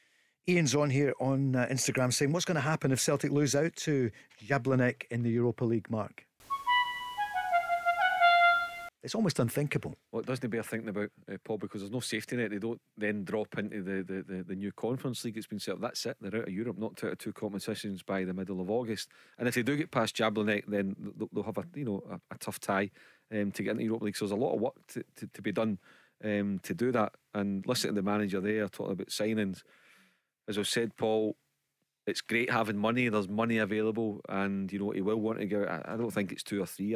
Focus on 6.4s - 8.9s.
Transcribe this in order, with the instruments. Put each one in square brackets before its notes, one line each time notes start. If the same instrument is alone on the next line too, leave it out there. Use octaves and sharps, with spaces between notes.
[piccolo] C#6
B5
G#5
F#5
F5
F5
F5
G#5
F#5
F5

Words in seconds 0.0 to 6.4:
Ian's on here on uh, Instagram saying, What's going to happen if Celtic lose out to Jablonec in the Europa League, Mark?